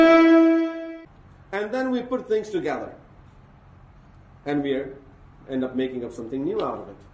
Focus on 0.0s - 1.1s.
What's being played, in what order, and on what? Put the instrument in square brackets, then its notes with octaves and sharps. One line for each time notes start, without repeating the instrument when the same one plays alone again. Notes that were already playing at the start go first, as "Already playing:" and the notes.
Already playing: [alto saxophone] E4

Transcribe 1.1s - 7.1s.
And then we put things together. And we end up making up something new out of it.